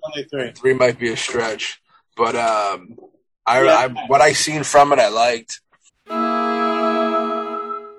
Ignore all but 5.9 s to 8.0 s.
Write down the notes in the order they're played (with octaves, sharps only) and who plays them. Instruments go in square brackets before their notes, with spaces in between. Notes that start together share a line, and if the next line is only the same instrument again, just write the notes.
[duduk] A#3 [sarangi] E4 [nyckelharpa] G#4 [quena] E6